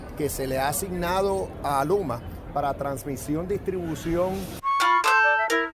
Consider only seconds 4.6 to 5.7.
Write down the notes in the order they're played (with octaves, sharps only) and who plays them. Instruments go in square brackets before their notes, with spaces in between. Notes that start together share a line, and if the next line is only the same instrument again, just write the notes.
[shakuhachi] C#6
[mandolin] F4 B5 F6
[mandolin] A4 D#6 G6 [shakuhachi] C6
[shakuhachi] D5
E5
[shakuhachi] E4 [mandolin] A#4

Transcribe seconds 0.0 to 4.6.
que se le ha asignado a Luma para transmisión, distribución